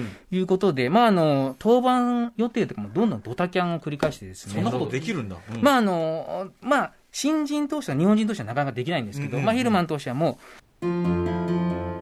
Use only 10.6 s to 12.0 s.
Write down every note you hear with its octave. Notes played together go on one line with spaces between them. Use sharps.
F3 F4
F2 F4
F3 E4
F3
F2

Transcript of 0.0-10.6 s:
いうことで、まあ、あの登板予定とかもどんどんドタキャンを繰り返してですね、そんなことできるんだ。うん。まああのまあ、新人投手は日本人投手はなかなかできないんですけど、まあ、ヒルマン投手はも